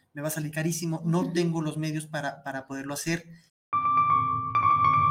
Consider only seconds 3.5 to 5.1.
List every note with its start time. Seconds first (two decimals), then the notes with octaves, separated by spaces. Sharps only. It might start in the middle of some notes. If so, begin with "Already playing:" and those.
3.73 D6
3.85 D6
3.97 D6
4.10 C#6
4.55 D6
4.63 C#6
4.70 D6
4.85 C#6
4.94 D6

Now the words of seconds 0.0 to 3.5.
me va a salir carísimo, no uh -huh. tengo los medios para, para poderlo hacer.